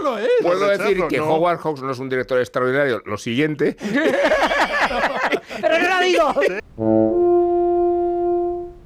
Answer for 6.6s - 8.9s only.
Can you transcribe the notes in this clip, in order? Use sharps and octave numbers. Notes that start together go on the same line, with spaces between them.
A2
F4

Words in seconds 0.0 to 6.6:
Puedo decir que no. Howard Hawks no es un director extraordinario. Lo siguiente. Pero no la digo.